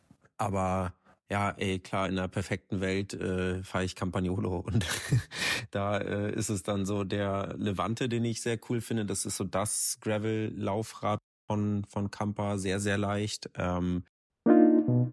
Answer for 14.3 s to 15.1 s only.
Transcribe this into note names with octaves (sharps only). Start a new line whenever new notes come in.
A#3 D4 D#4 F4
B2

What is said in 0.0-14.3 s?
aber ja, ey, klar, in der perfekten Welt äh, fahre ich Campagnolo und da äh, ist es dann so der Levante, den ich sehr cool finde. Das ist so das Gravel-Laufrad von, von Campa, sehr, sehr leicht, ähm,